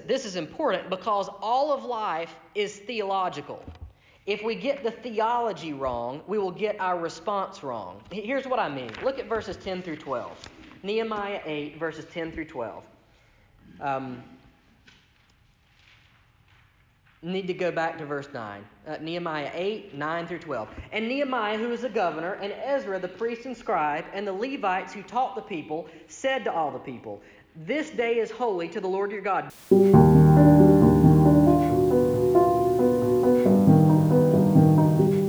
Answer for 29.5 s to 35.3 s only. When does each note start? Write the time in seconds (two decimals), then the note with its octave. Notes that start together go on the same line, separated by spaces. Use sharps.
29.71 G3
29.94 D#2
30.15 D#3
30.37 D4
30.60 G3
30.82 D#2
31.04 D#3
31.25 D4
31.47 F4
31.69 B2
31.91 B3
32.14 B2
32.35 F4
32.57 B2
32.79 B3
33.02 B2
33.23 B3
33.46 G2
33.67 D#3
33.89 D#4
34.11 B3
34.33 G2
34.55 D#3
34.78 D#4
34.99 G3